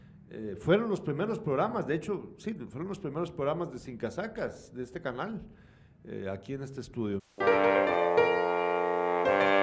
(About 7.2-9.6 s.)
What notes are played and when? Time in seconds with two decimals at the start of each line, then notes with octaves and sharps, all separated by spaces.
7.40 G2 G4
7.47 A#4
7.52 A4
7.64 A#4
7.75 C5
7.87 F2 D5
8.17 A#4
9.25 G2 C5
9.40 D5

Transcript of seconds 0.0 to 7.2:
Eh, fueron los primeros programas, de hecho, sí, fueron los primeros programas de Sin Casacas, de este canal, eh, aquí en este estudio.